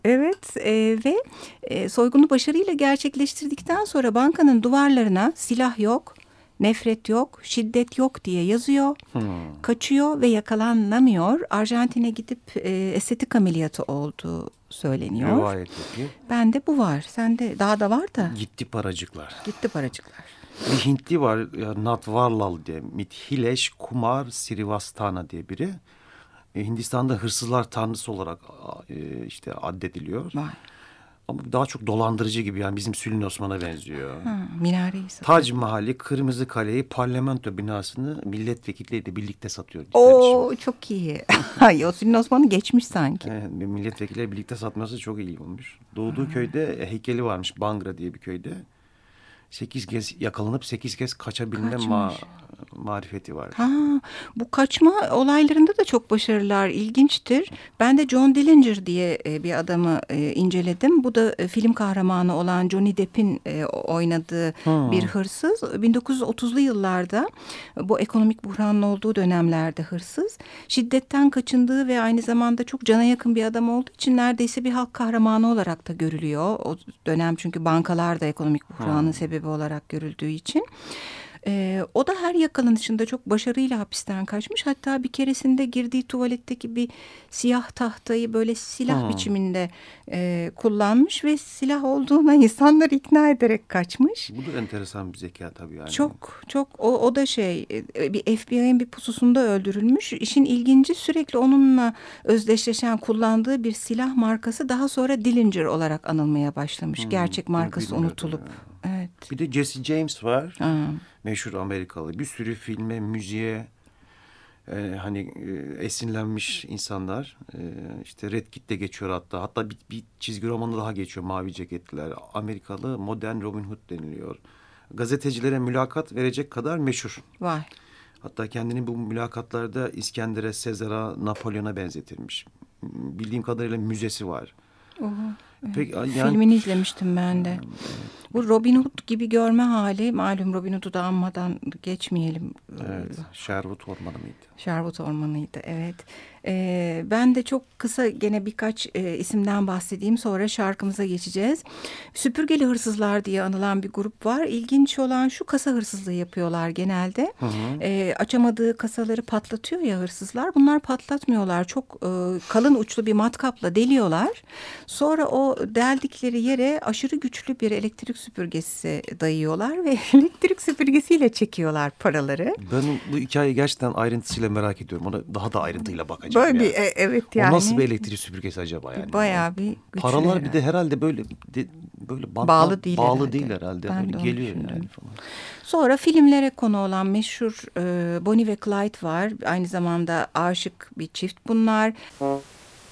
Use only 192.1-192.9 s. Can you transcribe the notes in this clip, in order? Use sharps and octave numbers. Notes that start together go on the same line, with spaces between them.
C#3